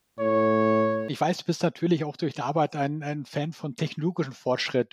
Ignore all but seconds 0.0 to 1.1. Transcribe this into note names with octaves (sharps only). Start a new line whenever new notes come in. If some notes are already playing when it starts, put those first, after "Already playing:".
A2 C#5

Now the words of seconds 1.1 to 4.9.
Ich weiß, du bist natürlich auch durch die Arbeit ein, ein Fan von technologischen Fortschritt.